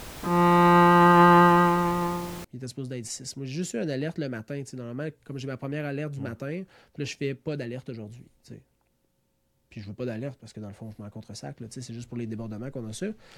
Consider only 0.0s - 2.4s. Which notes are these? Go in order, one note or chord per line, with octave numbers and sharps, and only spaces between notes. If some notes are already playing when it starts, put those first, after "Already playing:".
F3